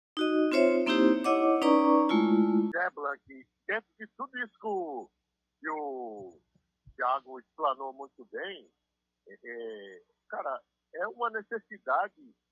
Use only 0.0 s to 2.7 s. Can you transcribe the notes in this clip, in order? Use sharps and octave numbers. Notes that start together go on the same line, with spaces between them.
D#4 F#4 D#5
C4 F4 C5 C#5 E5
A#3 C4 D#4 E4 G4 C5
E4 C#5 D#5 F#5 D6
C#4 D#4 B4 D5 A#5 C#6
G#3 A3 E4 F4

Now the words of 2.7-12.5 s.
é, Blank. Dentro de tudo isso que o, Thiago explanou muito bem, é, é, cara, é uma necessidade.